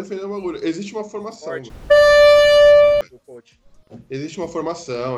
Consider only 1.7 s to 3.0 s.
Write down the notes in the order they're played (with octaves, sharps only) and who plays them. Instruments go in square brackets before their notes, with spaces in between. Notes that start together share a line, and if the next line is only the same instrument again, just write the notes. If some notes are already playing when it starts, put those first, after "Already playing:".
[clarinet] D5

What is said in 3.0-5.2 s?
velho. Existe uma formação,